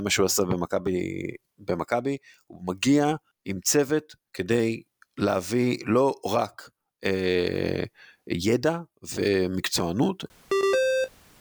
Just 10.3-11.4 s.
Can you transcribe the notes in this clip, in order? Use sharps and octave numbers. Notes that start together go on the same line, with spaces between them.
G4
G4
C5